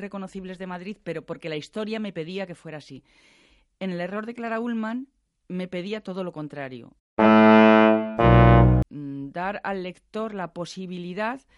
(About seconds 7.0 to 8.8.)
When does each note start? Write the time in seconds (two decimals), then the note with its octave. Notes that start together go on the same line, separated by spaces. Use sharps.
7.19 A2 A3
8.19 B1 A#2